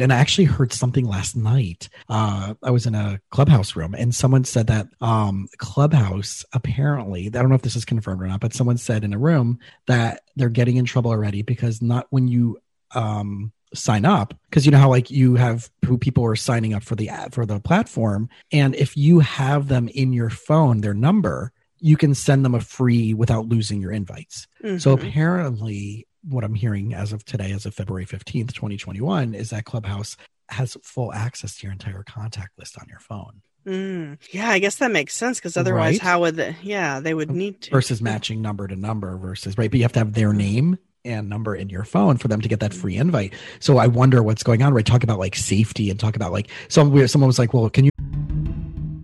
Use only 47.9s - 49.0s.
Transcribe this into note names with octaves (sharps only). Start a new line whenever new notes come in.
C#3
D3
D#3
E3
D#3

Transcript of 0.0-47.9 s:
And I actually heard something last night. Uh, I was in a clubhouse room and someone said that um, Clubhouse apparently, I don't know if this is confirmed or not, but someone said in a room that they're getting in trouble already because not when you um sign up because you know how like you have who people are signing up for the ad for the platform and if you have them in your phone their number you can send them a free without losing your invites so Mhm. apparently what i'm hearing as of today as of february 15th 2021 is that clubhouse has full access to your entire contact list on your phone Mm. Yeah, I guess that makes sense because otherwise, Right? how would the, yeah, they would need to. versus matching number to number versus right but you have to have their name and number in your phone for them to get that free invite. So i wonder what's going on right? Talk about like safety and talk about like some someone was like well can you